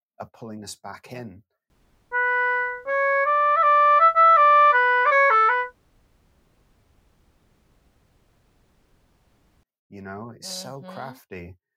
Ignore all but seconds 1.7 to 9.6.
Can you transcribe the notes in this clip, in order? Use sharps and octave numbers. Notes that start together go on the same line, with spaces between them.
B4
C#5
D5
E5
D5
E5
E5
D5
B4
D5
C#5
A4
B4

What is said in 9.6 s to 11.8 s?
you know, it's mm-hmm. so crafty.